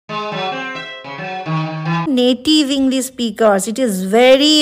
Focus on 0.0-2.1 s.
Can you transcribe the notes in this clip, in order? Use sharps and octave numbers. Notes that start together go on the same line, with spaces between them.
G#3
F#3
C4
E5
C#3
F#3
D#3
D#3
E3